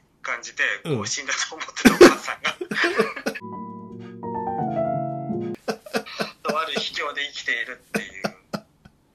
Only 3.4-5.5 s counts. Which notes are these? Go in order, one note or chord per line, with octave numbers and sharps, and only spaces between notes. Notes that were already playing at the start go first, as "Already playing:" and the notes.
Already playing: A2 F#3 A#3 B5
A2 F#3 A#3 B5
A#2 F#3 A#3
A#2 F#3 A#3 A#5
A5
G5
C#3 E3 A3 F#5
F5
E5
F5
C#3 E3 A3
A#2 F3 G#3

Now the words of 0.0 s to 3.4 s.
感じで、こう死んだと思ってたお母さんが、